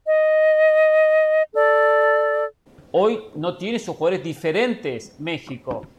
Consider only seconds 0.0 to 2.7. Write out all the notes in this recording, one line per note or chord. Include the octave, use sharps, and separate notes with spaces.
D#5
A4 D5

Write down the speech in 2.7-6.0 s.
Hoy no tiene sus jugadores diferentes México